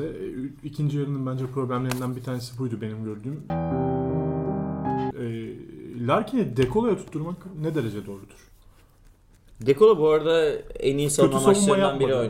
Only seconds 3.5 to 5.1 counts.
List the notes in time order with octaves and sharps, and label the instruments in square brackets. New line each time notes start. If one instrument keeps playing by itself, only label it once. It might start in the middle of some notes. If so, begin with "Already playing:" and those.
Already playing: [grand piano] E2 G5
C3
D#3
G3
C3 G#5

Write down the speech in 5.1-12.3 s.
E, Larkin'i dekoloya tutturmak ne derece doğrudur? Dekola bu arada en iyi Kötü savunma savunma maçlarından biri yapmadı.